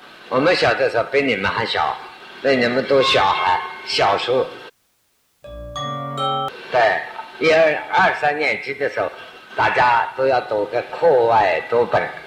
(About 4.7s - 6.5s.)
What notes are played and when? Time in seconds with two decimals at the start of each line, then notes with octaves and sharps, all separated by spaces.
5.44 A#1 D5
5.76 C#3 A#3 D5 F#5 D6 A#6
6.18 G#4 C#5 G5 E6 G7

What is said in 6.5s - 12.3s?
对一二二三年级的时候，大家都要读个课外读本，